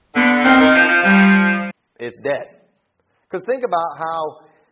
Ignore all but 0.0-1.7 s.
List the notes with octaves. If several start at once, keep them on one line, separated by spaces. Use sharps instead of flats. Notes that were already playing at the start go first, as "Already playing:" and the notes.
D3 B3
D#3 C4
D#3
F3
F3
F3 G3